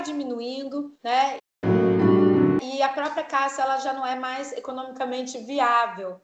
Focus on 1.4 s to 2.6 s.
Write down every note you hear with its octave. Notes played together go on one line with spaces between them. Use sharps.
A1 A2 F#3 A#3
A2 G3 D4 F#4
F#1 D3 F#3